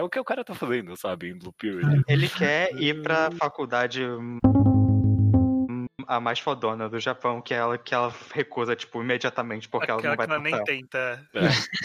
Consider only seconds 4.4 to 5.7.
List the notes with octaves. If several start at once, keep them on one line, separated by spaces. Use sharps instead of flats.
G#2 C4
G#2 C#4
C4
G#2
G#2
G#2
G#2
F2 C4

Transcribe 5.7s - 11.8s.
a mais fodona do Japão, que ela, que ela recusa, tipo, imediatamente, porque ela Aquela não vai que ela nem tenta. É.